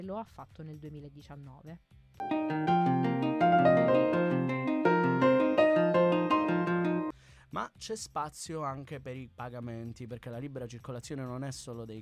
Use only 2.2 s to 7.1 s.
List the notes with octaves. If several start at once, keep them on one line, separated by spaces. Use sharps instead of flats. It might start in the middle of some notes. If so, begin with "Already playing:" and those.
Already playing: G5
D#4
D#3
F3 G5
C3
A#3
D#4
F3 F5
F5
C3
D#5
A#3
C5
D#4
F3 C5
C3
C4
D#4
F3 A#4
C3
C4 C5
D#4
D#4 D#5
F3
F3 C5
D#4
D#4 C6
F3
F3
D#4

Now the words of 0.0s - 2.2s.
lo ha fatto nel 2019.